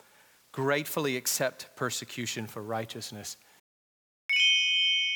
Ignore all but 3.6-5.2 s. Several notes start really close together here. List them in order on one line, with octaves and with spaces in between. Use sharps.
C#7 F#7 D#7 G7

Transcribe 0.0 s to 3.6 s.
gratefully accept persecution for righteousness'